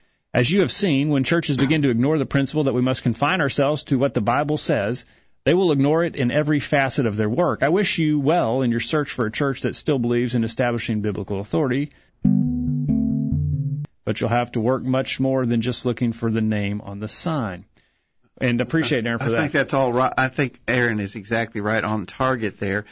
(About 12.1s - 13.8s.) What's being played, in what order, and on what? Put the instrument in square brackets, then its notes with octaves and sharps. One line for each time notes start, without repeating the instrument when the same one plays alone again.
[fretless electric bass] D3 G3 B3
D2
D3
D2 A3 C4
D3
F2 D3
C3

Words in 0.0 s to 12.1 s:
As you have seen, when churches begin to ignore the principle that we must confine ourselves to what the Bible says, they will ignore it in every facet of their work. I wish you well in your search for a church that still believes in establishing biblical authority,